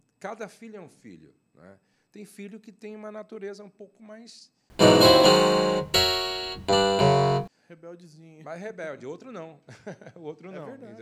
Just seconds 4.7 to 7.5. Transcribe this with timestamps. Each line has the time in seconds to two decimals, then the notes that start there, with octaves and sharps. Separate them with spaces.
4.79 G#2 B2 E3 F#3 D4 D#4
5.01 D#2 C4 E4 F#4 C5 G#5
5.24 D#3 F#3 G#3 C4 C#4
5.94 F#4 A#4 C#5 E5
6.69 G2 D4
6.99 F#2 C#3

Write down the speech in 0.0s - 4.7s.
cada filho é um filho. Né? Tem filho que tem uma natureza um pouco mais